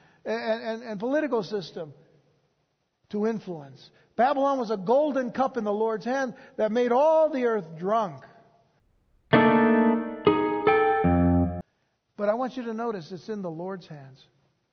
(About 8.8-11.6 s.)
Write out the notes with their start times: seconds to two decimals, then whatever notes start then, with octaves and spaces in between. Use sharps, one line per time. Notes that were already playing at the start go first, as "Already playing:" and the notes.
9.33 A3 A#3 D4 D#4 G4 A4
10.27 D#4 G#4
10.67 A4 G5
11.04 F2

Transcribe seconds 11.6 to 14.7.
But I want you to notice it's in the Lord's hands.